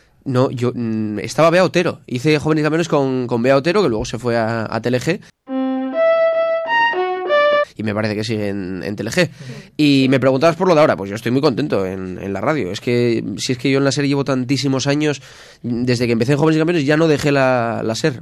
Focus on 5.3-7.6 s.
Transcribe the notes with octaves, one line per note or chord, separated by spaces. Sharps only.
C4
E5
E5
A#5
F#4
D5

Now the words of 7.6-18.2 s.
y me parece que sigue en, en TLG. Y me preguntabas por lo de ahora, pues yo estoy muy contento en, en, la radio. Es que si es que yo en la serie llevo tantísimos años, desde que empecé en Jóvenes y Campeones ya no dejé la, la SER.